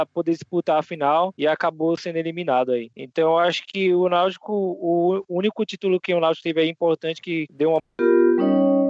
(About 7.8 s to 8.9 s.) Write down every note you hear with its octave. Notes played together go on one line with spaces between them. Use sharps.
B3 F4 G4 A#4
G3 C#4 D#4 C#5 D#5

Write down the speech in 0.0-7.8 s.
poder disputar a final e acabou sendo eliminado aí. Então eu acho que o Náutico, o único título que o Náutico teve aí importante que deu uma